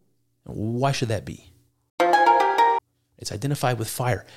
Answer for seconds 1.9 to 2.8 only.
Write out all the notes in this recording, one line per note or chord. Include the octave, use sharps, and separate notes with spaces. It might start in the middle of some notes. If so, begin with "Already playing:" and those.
F3
G#5
A#4
G4
A#4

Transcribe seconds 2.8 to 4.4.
It's identified with fire.